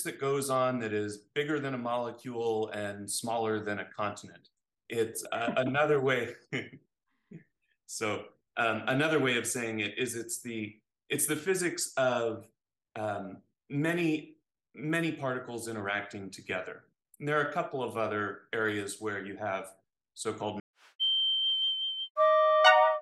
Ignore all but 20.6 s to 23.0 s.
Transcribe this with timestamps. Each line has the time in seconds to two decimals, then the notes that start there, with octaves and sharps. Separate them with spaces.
21.00 G7
22.17 D#5 D6
22.64 F#5 A#5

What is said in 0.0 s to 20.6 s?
that goes on that is bigger than a molecule and smaller than a continent. It's uh, another way. so um, another way of saying it is it's the it's the physics of um, many many particles interacting together. And there are a couple of other areas where you have so-called